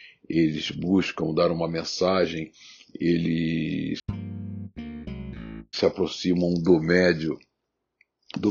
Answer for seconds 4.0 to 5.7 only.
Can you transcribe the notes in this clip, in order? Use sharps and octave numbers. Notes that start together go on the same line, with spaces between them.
G2 F3 A#3
D2 A#3
C2 F#3 G#3
A1 A2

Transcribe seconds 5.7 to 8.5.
se aproximam do médium, do